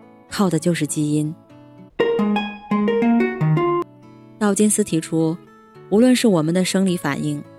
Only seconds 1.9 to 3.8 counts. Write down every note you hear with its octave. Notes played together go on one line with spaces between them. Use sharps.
A#4
G#3
G#5
G#3
A#4
A#3
F#4
D#3
F4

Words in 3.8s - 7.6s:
道金斯提出，无论是我们的生理反应，